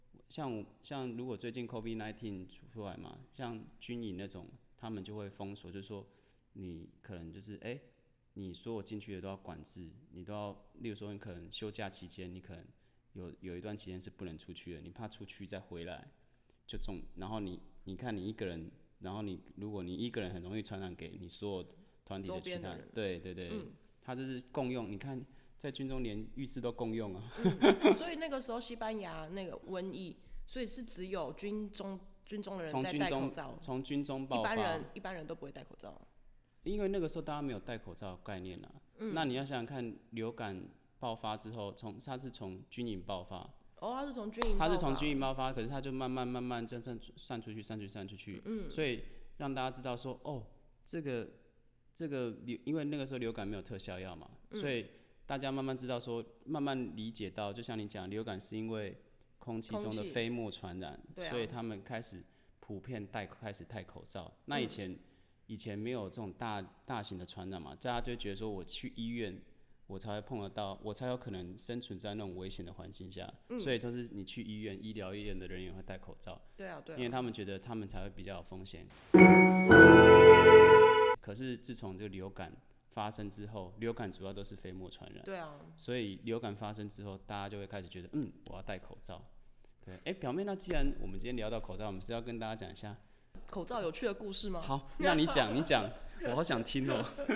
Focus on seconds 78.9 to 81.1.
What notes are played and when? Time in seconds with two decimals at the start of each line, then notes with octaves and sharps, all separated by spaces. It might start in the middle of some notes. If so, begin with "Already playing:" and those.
79.14 F#3 C#7
79.69 F1 A2 A4 B4 F#6